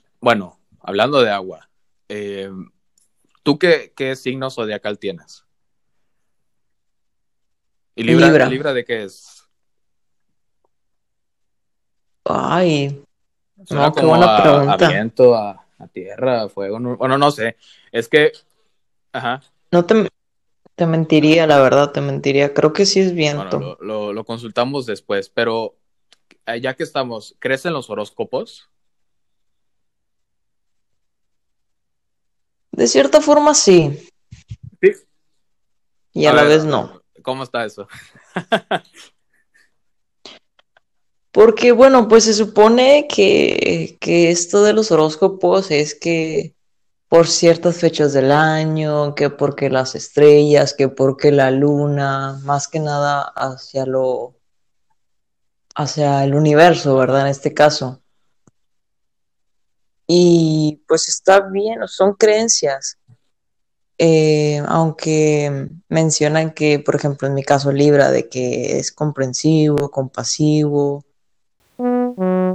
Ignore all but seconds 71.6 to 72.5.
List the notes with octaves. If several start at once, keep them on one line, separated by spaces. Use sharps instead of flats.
B3
F#3